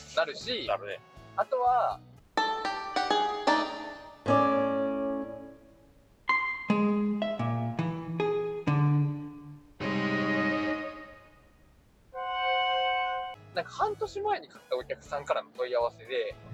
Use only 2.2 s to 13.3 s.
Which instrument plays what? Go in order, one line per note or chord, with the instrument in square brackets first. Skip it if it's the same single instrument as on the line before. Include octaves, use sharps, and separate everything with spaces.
[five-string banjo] A4
G4
G4 F#5
G#4
A3 D4 D#4 A4
[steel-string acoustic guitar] A2 C#4 D5
[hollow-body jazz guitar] C6
G#3
E5
A#2
E3
G#4
D3
[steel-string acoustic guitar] C3 G3 G#3 [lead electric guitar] D#4 C5 [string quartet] C#5 D#5
[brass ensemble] C5 F#5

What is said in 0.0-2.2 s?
なるし、なるね。あとは、